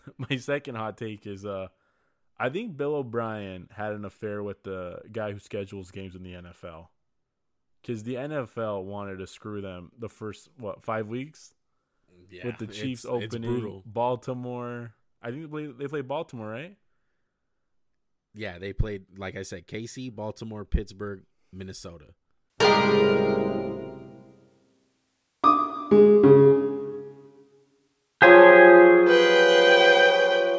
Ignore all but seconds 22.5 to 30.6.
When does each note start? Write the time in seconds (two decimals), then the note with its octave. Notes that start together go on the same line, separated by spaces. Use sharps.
22.60 F#1 A2 C3 G3 G#3 G4 A#4
25.44 D6 D#6
25.91 G#3
26.23 C#3
28.22 F3 F#3 F4 G4 G#4 G#5
29.08 B4 G5